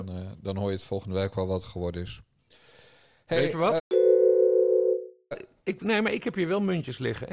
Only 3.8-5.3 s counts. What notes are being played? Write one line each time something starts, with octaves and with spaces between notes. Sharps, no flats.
F#4 A4 B4 C5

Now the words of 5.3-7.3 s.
eh, ik, nee, maar ik heb hier wel muntjes liggen.